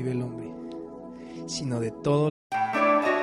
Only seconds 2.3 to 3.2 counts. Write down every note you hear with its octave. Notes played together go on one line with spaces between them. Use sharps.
A2 G5
A3 D4 E4 C#5 D5
F#4 C#5 D#5 E5 A5